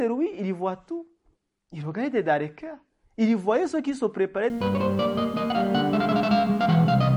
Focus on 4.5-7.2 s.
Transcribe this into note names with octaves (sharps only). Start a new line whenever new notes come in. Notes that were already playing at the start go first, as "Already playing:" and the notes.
Already playing: A#3
G2 B4
C#5
G3 C5
A#3 D5
A#3 D#5
A#3 D#5
F#5
G3 F5
D3 F#5
G#3 E5
F5
E5
G#3 F5
E5
G#3 F5
G#3
F5
E3 F#5
C2 F5
D#5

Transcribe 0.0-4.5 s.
lui, il voit tout. Il regardait cœur. Il voyait ce qui se préparait